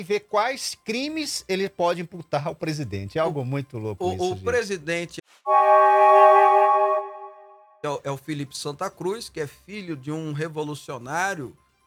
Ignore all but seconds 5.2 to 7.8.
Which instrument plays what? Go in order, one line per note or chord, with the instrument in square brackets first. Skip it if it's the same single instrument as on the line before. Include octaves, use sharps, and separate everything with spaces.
[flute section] G4 D#5 G#5 C#6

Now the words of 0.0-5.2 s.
ver quais crimes ele pode imputar ao presidente. É algo muito louco O, isso. o gente. presidente